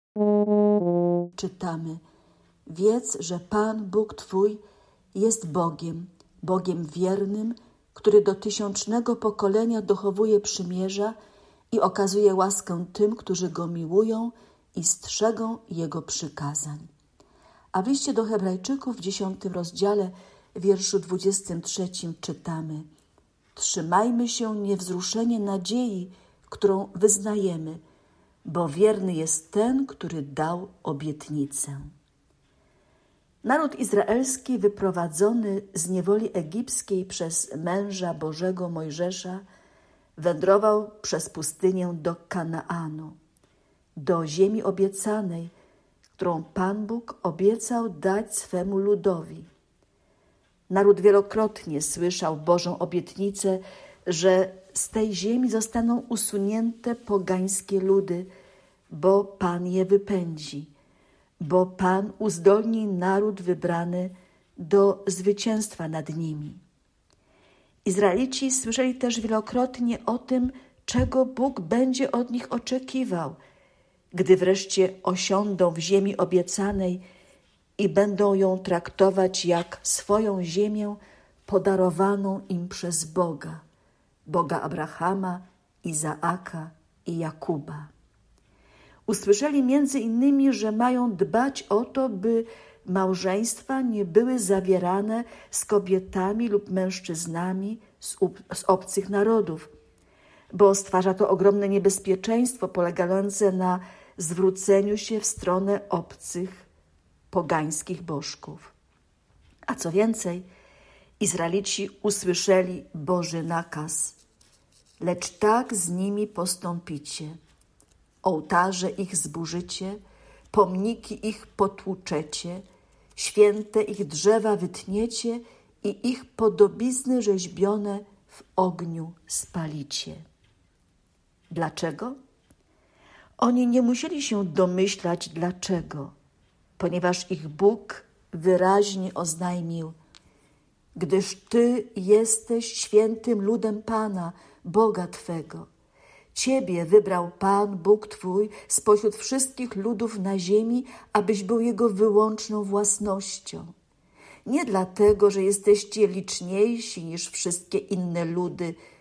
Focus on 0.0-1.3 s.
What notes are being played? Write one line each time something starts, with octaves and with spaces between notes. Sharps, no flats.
G#3
G#3
F3